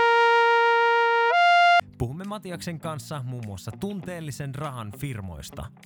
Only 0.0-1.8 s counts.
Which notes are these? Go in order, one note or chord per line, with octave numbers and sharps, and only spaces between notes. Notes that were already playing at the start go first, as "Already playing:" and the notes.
Already playing: A#4
F5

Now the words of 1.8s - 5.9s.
Puhumme Matiaksen kanssa muun muassa tunteellisen rahan firmoista.